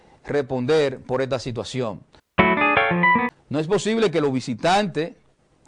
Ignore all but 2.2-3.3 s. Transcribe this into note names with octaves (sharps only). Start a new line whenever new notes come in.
F#3 A3 E4 F#4
D4 G#4
A4 C#5 F5 G5 C#6
F3
B5
A#3 B3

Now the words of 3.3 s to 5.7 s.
No es posible que los visitantes